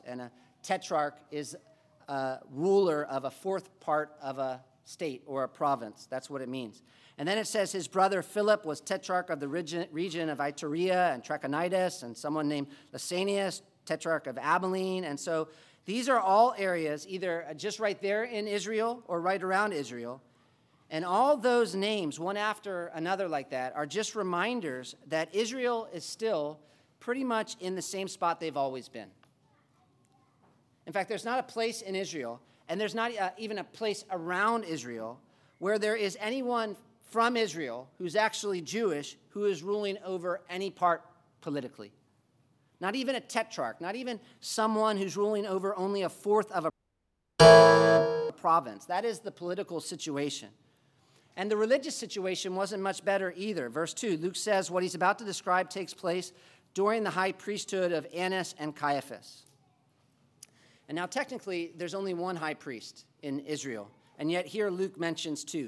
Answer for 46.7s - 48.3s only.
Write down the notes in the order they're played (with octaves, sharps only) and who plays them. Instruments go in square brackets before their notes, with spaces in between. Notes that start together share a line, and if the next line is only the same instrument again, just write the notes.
[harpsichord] A2 E3 A#4